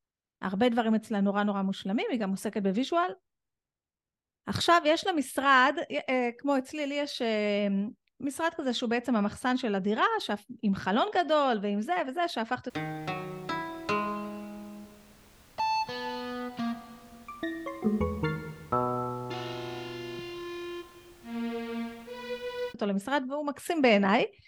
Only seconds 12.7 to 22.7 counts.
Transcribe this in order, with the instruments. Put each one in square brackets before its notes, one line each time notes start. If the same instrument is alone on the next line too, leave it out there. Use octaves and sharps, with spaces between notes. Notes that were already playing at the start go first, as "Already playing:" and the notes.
[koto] D#3
F#3
E4
G#3
[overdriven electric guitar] A5
B3
A#3
[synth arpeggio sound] D6
E4 A6 A#6
C#5 C6
G#3 A3 F#4
E2 G#4 B4 C#6
D#3 A#4 C#6 F6 A6 C7
[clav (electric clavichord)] B2 [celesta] E6
[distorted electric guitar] F4 F#5
[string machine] A#3
B4
B4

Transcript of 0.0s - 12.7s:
הרבה דברים אצלה נורא נורא מושלמים, היא גם עוסקת ב visual. עכשיו יש לה משרד, אה, אה כמו אצלי, לי יש אה, משרד כזה שהוא בעצם המחסן של הדירה, שאף, עם חלון גדול ועם זה וזה, שהפכתי